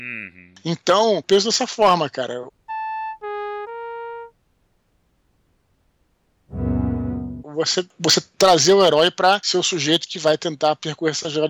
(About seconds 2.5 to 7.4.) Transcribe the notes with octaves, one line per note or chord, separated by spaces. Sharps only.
A5
G#4
A#4
C#2 F#2 A#2 B3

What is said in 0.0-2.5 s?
Uhum. Então, penso dessa forma, cara.